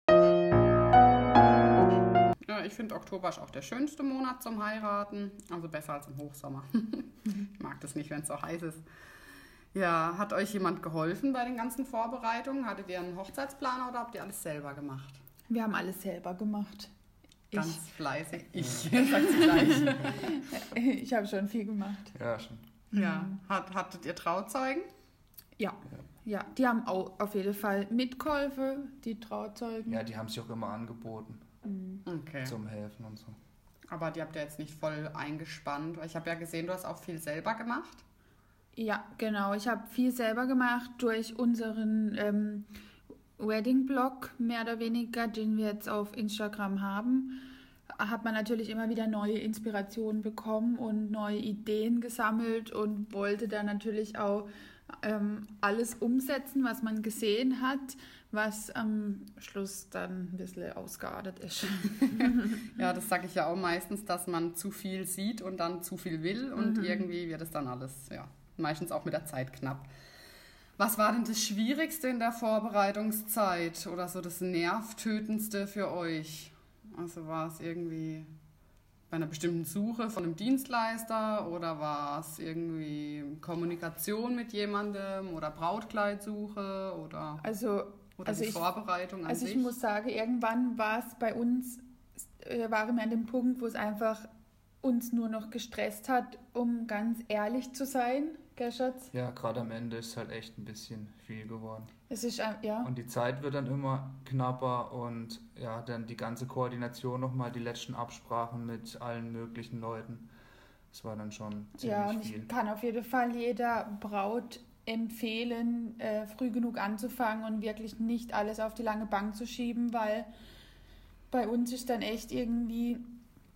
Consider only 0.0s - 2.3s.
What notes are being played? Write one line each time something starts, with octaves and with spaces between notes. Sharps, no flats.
F3 D#5
A#1
B3 F#5
A#2 G#5
F#3
F5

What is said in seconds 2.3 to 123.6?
Ja, ich finde Oktober ist auch der schönste Monat zum Heiraten. Also besser als im Hochsommer. ich mag das nicht, wenn es so heiß ist. Ja, hat euch jemand geholfen bei den ganzen Vorbereitungen? Hattet ihr einen Hochzeitsplaner oder habt ihr alles selber gemacht? Wir haben alles selber gemacht. Ganz fleißig. Ich, gleich. Ich, ich habe schon viel gemacht. Ja, schon. Ja. Hat, hattet ihr Trauzeugen? Ja, ja, die haben auch auf jeden Fall Mitkäufe, die Trauzeugen. Ja, die haben sich auch immer angeboten Okay. zum Helfen und so. Aber die habt ihr jetzt nicht voll eingespannt. Ich habe ja gesehen, du hast auch viel selber gemacht. Ja, genau. Ich habe viel selber gemacht durch unseren ähm, Wedding-Blog, mehr oder weniger, den wir jetzt auf Instagram haben. Hat man natürlich immer wieder neue Inspirationen bekommen und neue Ideen gesammelt und wollte dann natürlich auch ähm, alles umsetzen, was man gesehen hat, was am Schluss dann ein bisschen ausgeartet ist. ja, das sage ich ja auch meistens, dass man zu viel sieht und dann zu viel will und mhm. irgendwie wird es dann alles, ja, meistens auch mit der Zeit knapp. Was war denn das Schwierigste in der Vorbereitungszeit oder so das Nervtötendste für euch? Also war es irgendwie bei einer bestimmten Suche von einem Dienstleister oder war es irgendwie Kommunikation mit jemandem oder Brautkleidsuche oder, also, oder also die ich, Vorbereitung an Also sich? ich muss sagen, irgendwann war es bei uns, äh, waren wir an dem Punkt, wo es einfach uns nur noch gestresst hat, um ganz ehrlich zu sein, gell Schatz? Ja, gerade am Ende ist halt echt ein bisschen viel geworden. Es ist, ja. Und die Zeit wird dann immer knapper und ja, dann die ganze Koordination nochmal, die letzten Absprachen mit allen möglichen Leuten. Das war dann schon ziemlich ja, und viel. ich kann auf jeden Fall jeder Braut empfehlen, äh, früh genug anzufangen und wirklich nicht alles auf die lange Bank zu schieben, weil bei uns ist dann echt irgendwie